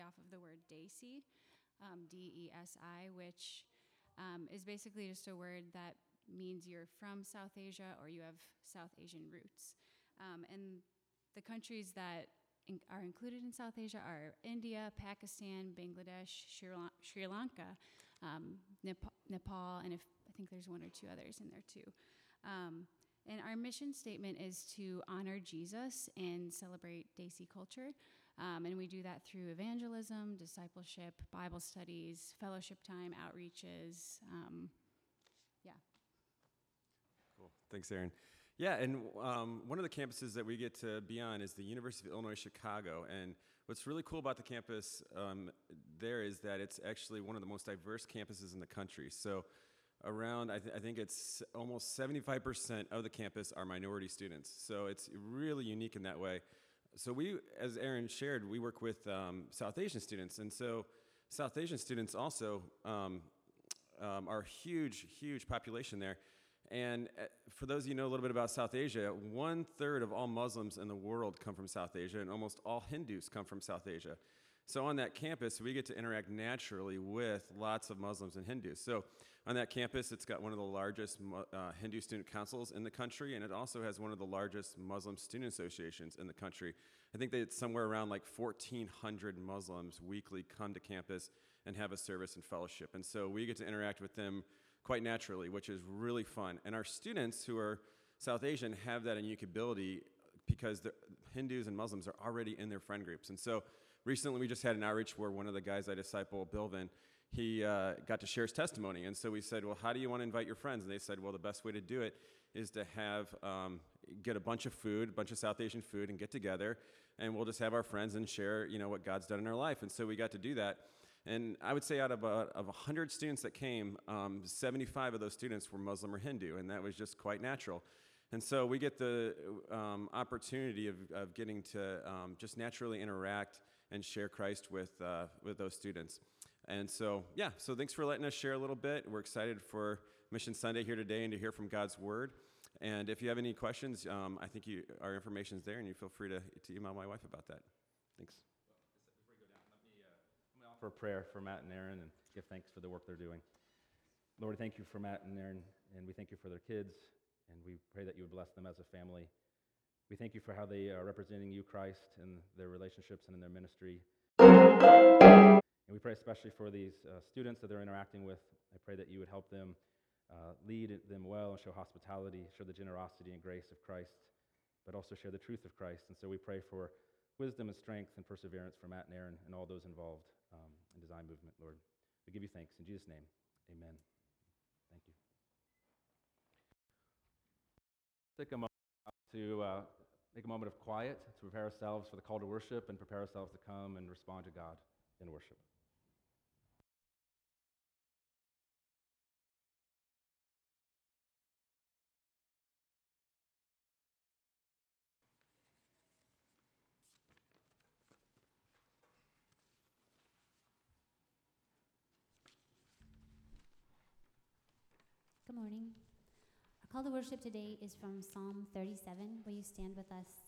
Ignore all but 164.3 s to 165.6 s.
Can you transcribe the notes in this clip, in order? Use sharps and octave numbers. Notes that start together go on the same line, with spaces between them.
F#3 C4 A#4
G#3
E4 C5 F5
G3 G#4 E5 G5